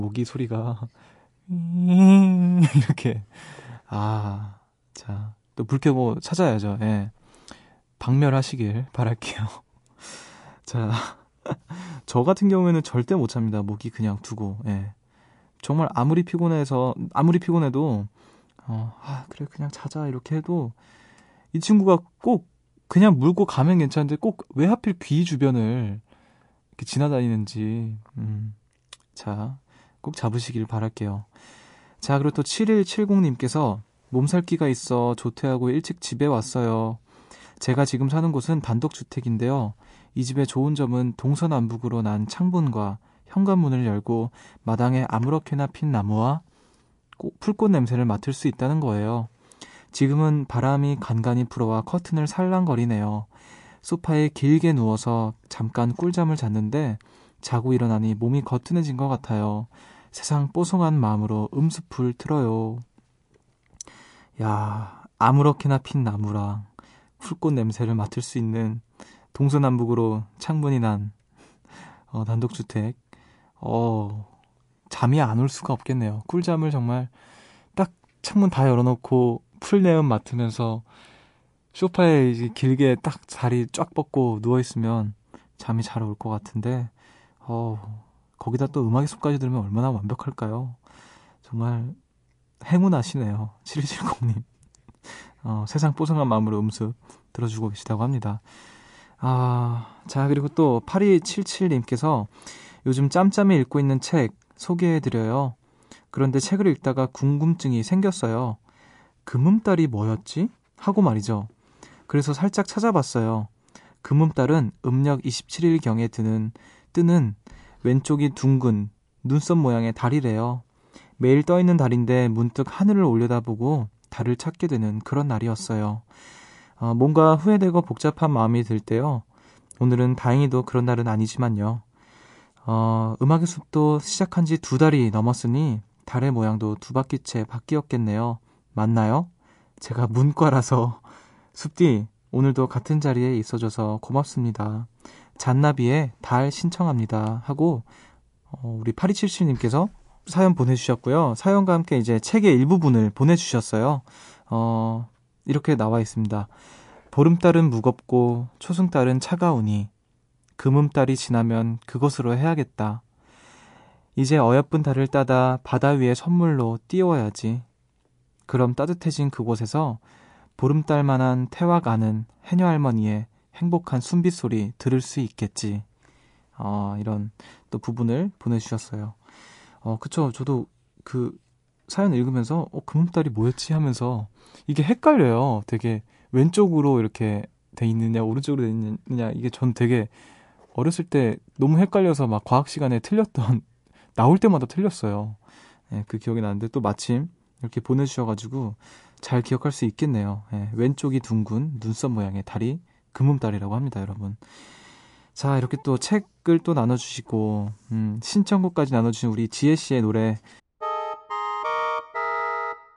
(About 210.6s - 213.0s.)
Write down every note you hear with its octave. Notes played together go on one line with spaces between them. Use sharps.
G#4 A4 D#5
G#4 A#5 C6
A#4 D#5 C#6 D6
G#4 A#4 E5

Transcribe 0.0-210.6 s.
모기 소리가. 이렇게. 아, 자. 또불 켜고 찾아야죠. 예. 박멸하시길 바랄게요. 자. 저 같은 경우에는 절대 못 참니다. 모기 그냥 두고. 예. 정말 아무리 피곤해서, 아무리 피곤해도, 어, 아, 그래, 그냥 자자. 이렇게 해도, 이 친구가 꼭 그냥 물고 가면 괜찮은데 꼭 왜 하필 귀 주변을 이렇게 지나다니는지, 음. 자, 꼭 잡으시길 바랄게요. 자, 그리고 또 7170님께서 몸살기가 있어 조퇴하고 일찍 집에 왔어요. 제가 지금 사는 곳은 단독주택인데요. 이 집의 좋은 점은 동서남북으로 난 창문과 현관문을 열고 마당에 아무렇게나 핀 나무와 풀꽃 냄새를 맡을 수 있다는 거예요. 지금은 바람이 간간히 불어와 커튼을 살랑거리네요. 소파에 길게 누워서 잠깐 꿀잠을 잤는데 자고 일어나니 몸이 거뜬해진 것 같아요. 세상 뽀송한 마음으로 음수풀 틀어요. 야, 아무렇게나 핀 나무랑 풀꽃 냄새를 맡을 수 있는 동서남북으로 창문이 난 어, 단독주택. 어, 잠이 안 올 수가 없겠네요. 꿀잠을 정말 딱 창문 다 열어놓고 풀 내음 맡으면서 소파에 길게 딱 자리 쫙 뻗고 누워있으면 잠이 잘 올 것 같은데, 어, 거기다 또 음악의 숲까지 들으면 얼마나 완벽할까요? 정말 행운하시네요. 7170님. 어, 세상 뽀송한 마음으로 음수 들어주고 계시다고 합니다. 아, 자, 그리고 또 8277님께서 요즘 짬짬이 읽고 있는 책 소개해드려요. 그런데 책을 읽다가 궁금증이 생겼어요. 금음달이 뭐였지? 하고 말이죠. 그래서 살짝 찾아봤어요. 금음달은 음력 27일경에 드는, 뜨는 왼쪽이 둥근 눈썹 모양의 달이래요. 매일 떠 있는 달인데 문득 하늘을 올려다보고 달을 찾게 되는 그런 날이었어요. 어, 뭔가 후회되고 복잡한 마음이 들 때요. 오늘은 다행히도 그런 날은 아니지만요. 어, 음악의 숲도 시작한 지 두 달이 넘었으니 달의 모양도 두 바퀴째 바뀌었겠네요. 맞나요? 제가 문과라서 숲디 오늘도 같은 자리에 있어줘서 고맙습니다. 잔나비의 달 신청합니다. 하고 어, 우리 8277님께서 사연 보내주셨고요. 사연과 함께 이제 책의 일부분을 보내주셨어요. 어, 이렇게 나와 있습니다. 보름달은 무겁고 초승달은 차가우니 금음달이 지나면 그것으로 해야겠다. 이제 어여쁜 달을 따다 바다 위에 선물로 띄워야지. 그럼 따뜻해진 그곳에서 보름달만한 태와 가는 해녀 할머니의 행복한 숨빗소리 들을 수 있겠지. 어, 이런 또 부분을 보내주셨어요. 어, 그쵸. 저도 그 사연 읽으면서, 어, 금음달이 뭐였지 하면서 이게 헷갈려요. 되게 왼쪽으로 이렇게 돼 있느냐, 오른쪽으로 돼 있느냐. 이게 전 되게 어렸을 때 너무 헷갈려서 막 과학 시간에 틀렸던, 나올 때마다 틀렸어요. 예, 그 기억이 나는데 또 마침 이렇게 보내주셔가지고 잘 기억할 수 있겠네요. 예, 왼쪽이 둥근 눈썹 모양의 달이 금음달이라고 합니다, 여러분. 자, 이렇게 또 책을 또 나눠주시고, 음, 신청곡까지 나눠주신 우리 지혜씨의 노래,